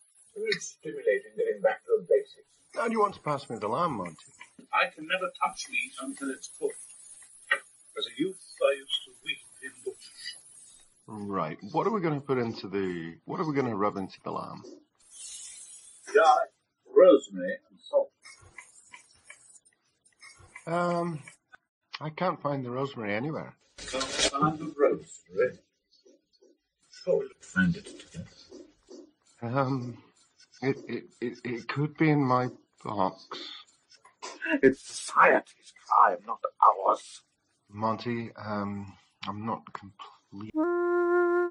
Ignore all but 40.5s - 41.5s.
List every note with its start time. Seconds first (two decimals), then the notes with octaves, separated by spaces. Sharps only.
40.54 D#4
40.64 F4